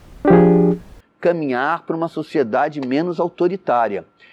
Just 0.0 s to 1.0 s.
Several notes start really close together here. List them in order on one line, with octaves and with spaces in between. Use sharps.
D4 G4 F3 G#4